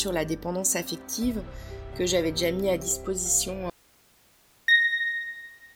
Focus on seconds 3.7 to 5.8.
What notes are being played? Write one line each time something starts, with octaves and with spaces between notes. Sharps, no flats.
A#6